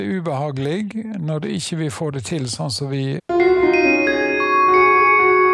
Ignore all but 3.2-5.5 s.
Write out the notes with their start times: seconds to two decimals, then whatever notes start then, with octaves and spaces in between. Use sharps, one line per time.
3.29 F4
3.40 F#4 C7
3.57 F4
3.63 D#4
3.74 D#7
3.84 C#4
4.06 G#4 G#6
4.40 C#6
4.68 F#4
4.74 G#4 C#7
4.96 G#4
5.07 C#7
5.19 F#4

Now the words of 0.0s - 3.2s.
det er ubehagelig når ikke vi får det til sånn som vi